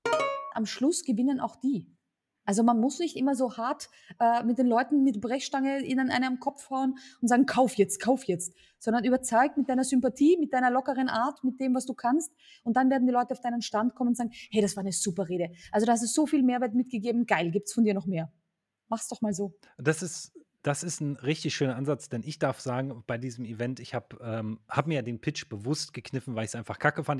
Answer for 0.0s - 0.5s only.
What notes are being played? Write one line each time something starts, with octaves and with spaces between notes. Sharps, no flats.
A#4
D#5
C#5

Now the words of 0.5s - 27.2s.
Am Schluss gewinnen auch die. Also man muss nicht immer so hart äh, mit den Leuten mit Brechstange ihnen einen am Kopf hauen und sagen, kauf jetzt, kauf jetzt, sondern überzeugt mit deiner Sympathie, mit deiner lockeren Art, mit dem, was du kannst. Und dann werden die Leute auf deinen Stand kommen und sagen, hey, das war eine super Rede. Also da hast du so viel Mehrwert mitgegeben, geil, gibt's von dir noch mehr. Mach's doch mal so. Das ist das ist ein richtig schöner Ansatz, denn ich darf sagen, bei diesem Event, ich habe ähm, hab mir ja den Pitch bewusst gekniffen, weil ich es einfach kacke fand.